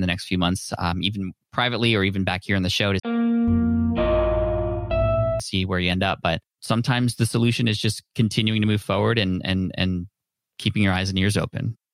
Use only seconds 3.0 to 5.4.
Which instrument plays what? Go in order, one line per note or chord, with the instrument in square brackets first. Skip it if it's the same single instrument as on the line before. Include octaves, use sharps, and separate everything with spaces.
[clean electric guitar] A#3
[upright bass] F2 E3
[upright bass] A1 F#2 [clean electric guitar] F#3 F4 D#5
[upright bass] A#1 G#2 [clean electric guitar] E5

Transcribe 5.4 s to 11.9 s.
see where you end up. But sometimes the solution is just continuing to move forward and and and keeping your eyes and ears open.